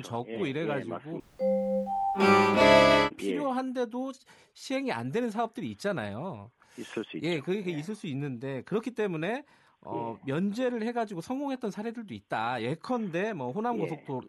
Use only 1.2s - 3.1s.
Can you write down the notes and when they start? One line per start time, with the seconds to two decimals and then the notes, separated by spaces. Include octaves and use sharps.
1.39 G3 C5
1.86 G5 A5
2.18 G#2 F#3 G3 G4 A5
2.55 C#2 D4 E4 G#4 C5 D#5 E5 A5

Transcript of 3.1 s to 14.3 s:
예. 필요한데도 시행이 안 되는 사업들이 있잖아요. 있을 수 있죠. 예, 그게 예. 있을 수 있는데 그렇기 때문에 어, 면제를 해가지고 성공했던 사례들도 있다. 예컨대 뭐 호남 예. 고속도